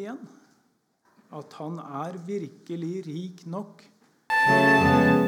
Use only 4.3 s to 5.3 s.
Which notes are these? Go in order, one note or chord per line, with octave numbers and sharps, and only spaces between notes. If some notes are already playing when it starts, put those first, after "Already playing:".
Already playing: A5
C#3 F#3 A3
F2 C#3 G#3 B3